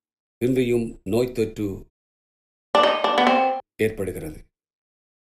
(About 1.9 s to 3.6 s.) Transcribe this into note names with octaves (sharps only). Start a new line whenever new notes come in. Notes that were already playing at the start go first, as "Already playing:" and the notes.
D4
D#4
D4
B3
C4